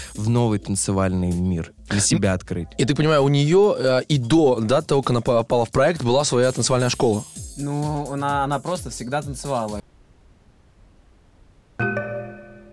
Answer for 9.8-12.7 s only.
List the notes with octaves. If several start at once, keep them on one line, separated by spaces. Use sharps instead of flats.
A#2 G#3 F4 G4
D5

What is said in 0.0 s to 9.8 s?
в новый танцевальный мир, для себя открыть. И ты понимаешь, у нее э, и до, да, того, как она попала в проект, была своя танцевальная школа. Ну, она, она просто всегда танцевала.